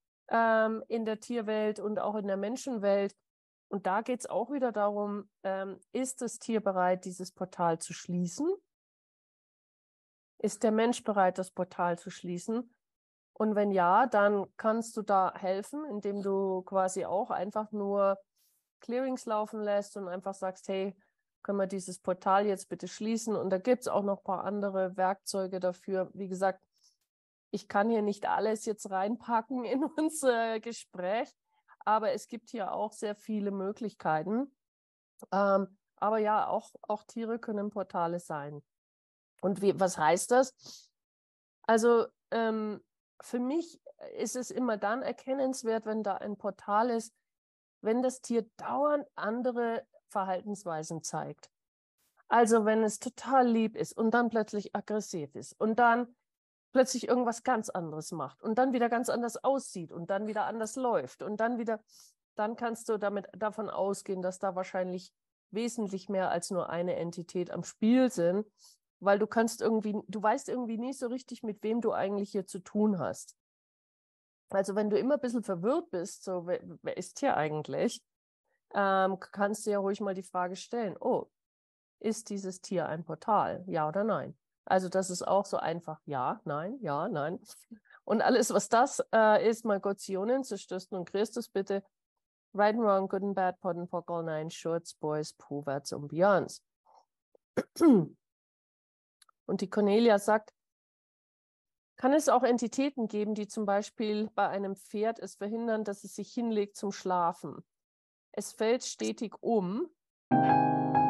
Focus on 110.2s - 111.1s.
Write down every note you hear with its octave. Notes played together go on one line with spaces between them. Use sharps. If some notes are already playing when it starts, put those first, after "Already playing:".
C3 D#3 A#3 G5
G#5
G#5